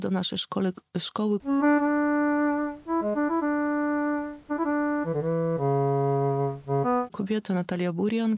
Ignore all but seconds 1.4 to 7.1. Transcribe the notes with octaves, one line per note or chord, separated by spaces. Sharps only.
C#4
D4
D4
E4
G#3
D4
E4
D4
D4
E4
D4
E3
D3
E3
C#3
C#3
B3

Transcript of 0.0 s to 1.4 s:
do naszej szkoły, szkoły